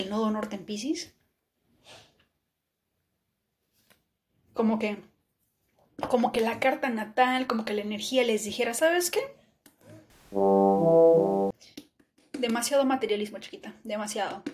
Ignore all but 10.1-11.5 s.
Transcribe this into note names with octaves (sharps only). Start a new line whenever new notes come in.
G2
E3
G2